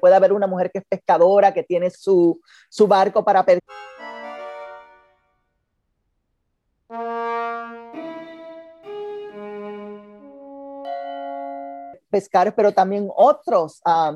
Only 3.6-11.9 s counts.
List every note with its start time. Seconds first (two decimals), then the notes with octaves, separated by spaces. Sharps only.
3.69 G#4 C5 C#6 E6 F6
3.84 E6
3.99 A#3 D4 E5 B5
4.23 D5 F5 F#5
4.37 F#4 A#4 D5
6.91 A#3
7.93 E4
8.84 G#4
9.33 G#3
10.21 C#4
10.85 F5 F#5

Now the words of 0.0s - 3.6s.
puede haber una mujer que es pescadora, que tiene su, barco para